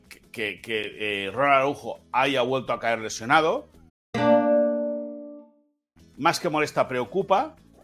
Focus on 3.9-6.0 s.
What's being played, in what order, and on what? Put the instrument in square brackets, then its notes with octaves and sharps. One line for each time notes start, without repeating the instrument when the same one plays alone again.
[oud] A#3 D4